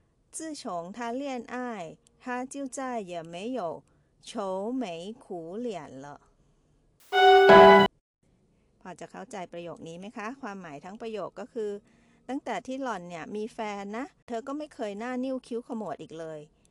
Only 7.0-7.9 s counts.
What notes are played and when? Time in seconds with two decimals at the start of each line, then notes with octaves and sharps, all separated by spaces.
7.13 G4 F#5
7.49 G3 E5 F#5 G#5 B5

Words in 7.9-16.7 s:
พอจะเข้าใจประโยคนี้ไหมคะ ความหมายทั้งประโยคก็คือตั้งแต่ที่หล่อนเนี่ยมีแฟนนะ เธอก็ไม่เคยหน้านิ้วคิ้วขมวดอีกเลย